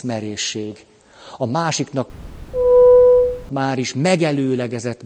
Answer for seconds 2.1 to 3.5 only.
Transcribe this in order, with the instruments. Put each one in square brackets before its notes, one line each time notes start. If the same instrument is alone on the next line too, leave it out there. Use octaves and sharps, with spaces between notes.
[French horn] B4